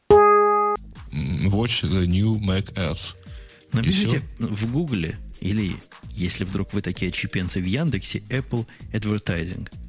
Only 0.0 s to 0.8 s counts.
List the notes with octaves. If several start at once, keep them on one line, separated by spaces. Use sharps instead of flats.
G#4